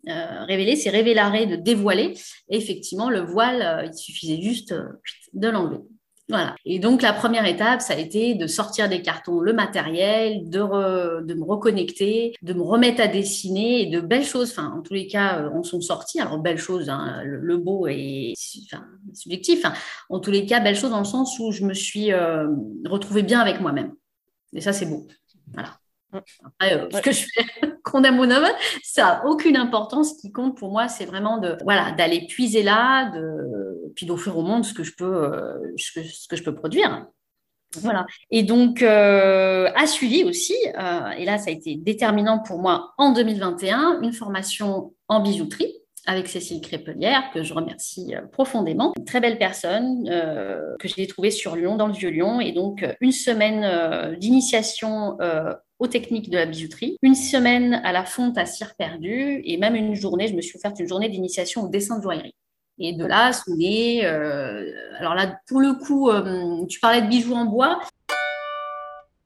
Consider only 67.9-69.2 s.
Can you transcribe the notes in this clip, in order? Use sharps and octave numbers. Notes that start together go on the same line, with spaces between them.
D5 F#5